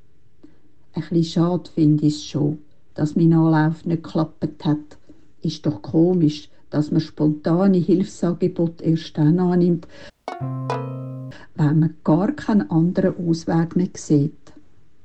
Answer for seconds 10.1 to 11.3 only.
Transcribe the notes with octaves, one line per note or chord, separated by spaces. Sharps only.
F4 F#4
C3 C4
A3 A#3 B4 D#5 E6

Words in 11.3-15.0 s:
wenn man gar keinen anderen Ausweg mehr sieht.